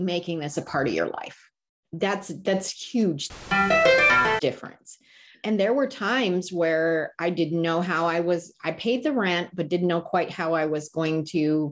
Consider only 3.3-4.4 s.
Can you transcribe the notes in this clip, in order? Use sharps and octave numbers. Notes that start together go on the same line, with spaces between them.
G3
E5
C5
D5
B2
A3